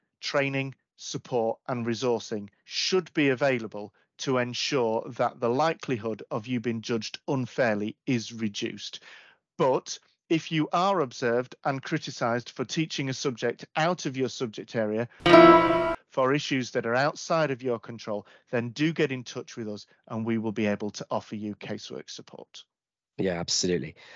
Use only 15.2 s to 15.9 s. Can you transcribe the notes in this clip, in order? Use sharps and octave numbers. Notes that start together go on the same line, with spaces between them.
B2 F3 E4